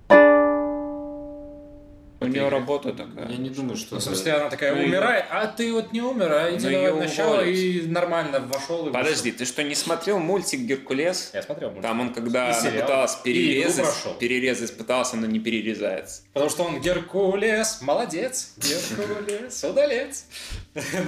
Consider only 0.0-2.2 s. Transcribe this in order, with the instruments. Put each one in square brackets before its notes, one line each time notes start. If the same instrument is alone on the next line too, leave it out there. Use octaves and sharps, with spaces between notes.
[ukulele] D4 G#4 D5 B5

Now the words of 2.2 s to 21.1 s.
у нее игре? работа такая. Я не думаю, что... Ну, в смысле, она такая Ну, умирает, а ты вот не умер, а иди Ну, давай начало и нормально вошел и Подожди, ты что, не смотрел мультик «Геркулес»? вышел. Я смотрел мультик. Там он, когда она пыталась игру перерезать, перерезать пытался, но не перерезается. Потому что он Геркулес, молодец, Геркулес, удалец.